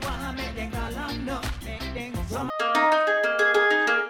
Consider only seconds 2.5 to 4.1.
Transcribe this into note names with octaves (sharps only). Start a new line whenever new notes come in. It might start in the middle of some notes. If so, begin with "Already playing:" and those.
Already playing: D#5
A#3
D#4
D#4
G#4
A#3
G#4
G#4
D#4
A#3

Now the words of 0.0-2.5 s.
want make them go long no. Some